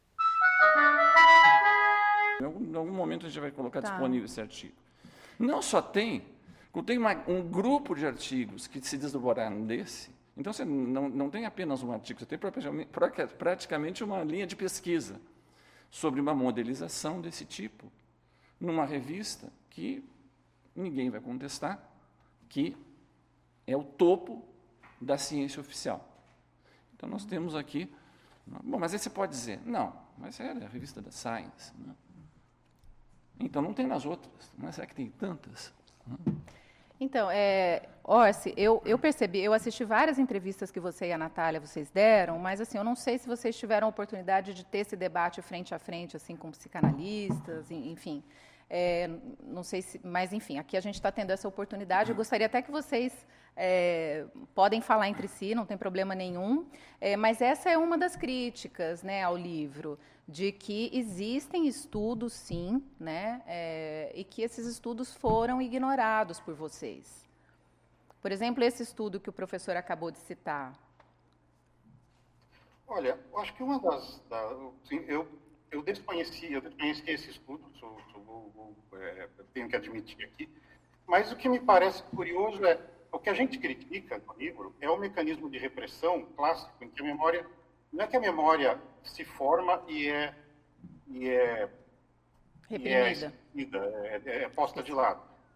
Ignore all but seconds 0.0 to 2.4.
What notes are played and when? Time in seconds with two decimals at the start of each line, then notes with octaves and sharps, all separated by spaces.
0.20 E6
0.42 F#5
0.61 D#5
0.76 D4
0.98 E5
1.16 B5
1.43 G#5
1.64 G#4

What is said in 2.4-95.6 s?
Em algum, em algum momento a gente vai colocar tá. disponível esse artigo. Não só tem, tem uma, um grupo de artigos que se desdobraram desse. Então você não, não tem apenas um artigo, você tem praticamente uma linha de pesquisa sobre uma modelização desse tipo numa revista que ninguém vai contestar que é o topo da ciência oficial. Então nós temos aqui. Bom, mas aí você pode dizer, não, mas é a revista da Science. Né? Então não tem nas outras. Mas é? que tem tantas? Então, é, Orsi, eu, eu percebi, eu assisti várias entrevistas que você e a Natália vocês deram, mas assim, eu não sei se vocês tiveram a oportunidade de ter esse debate frente a frente, assim, com psicanalistas, enfim. É, não sei se, mas enfim, aqui a gente está tendo essa oportunidade. Eu gostaria até que vocês é, podem falar entre si, não tem problema nenhum. É, mas essa é uma das críticas, né, ao livro, de que existem estudos, sim, né, é, e que esses estudos foram ignorados por vocês. Por exemplo, esse estudo que o professor acabou de citar. Olha, acho que uma das, da, eu eu desconheci, eu desconheci esse estudo, sou, sou, é, tenho que admitir aqui, mas o que me parece curioso é o que a gente critica no livro é o mecanismo de repressão clássico em que a memória não é que a memória se forma e é e é reprimida, e é, é, é, posta de lado,